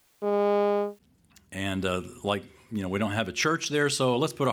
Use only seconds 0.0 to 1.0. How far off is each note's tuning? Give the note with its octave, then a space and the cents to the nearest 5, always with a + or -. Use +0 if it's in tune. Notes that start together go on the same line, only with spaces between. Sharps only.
G#3 -30